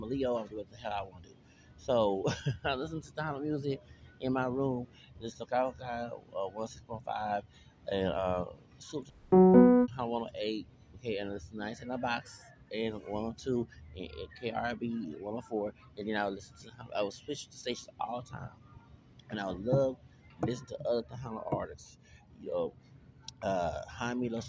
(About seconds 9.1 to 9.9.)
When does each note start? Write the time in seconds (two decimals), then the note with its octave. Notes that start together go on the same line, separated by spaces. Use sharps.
9.32 F#3
9.54 B3